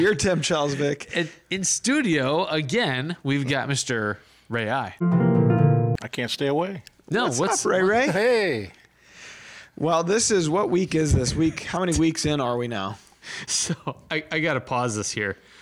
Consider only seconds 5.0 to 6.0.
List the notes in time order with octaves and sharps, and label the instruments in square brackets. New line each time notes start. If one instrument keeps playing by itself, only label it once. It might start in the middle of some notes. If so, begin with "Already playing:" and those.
Already playing: [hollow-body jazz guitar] F3 [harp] A3
[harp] C3 E3
[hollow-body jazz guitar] A#3
[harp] A#2 D3
[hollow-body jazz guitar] F4
[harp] A#2 D3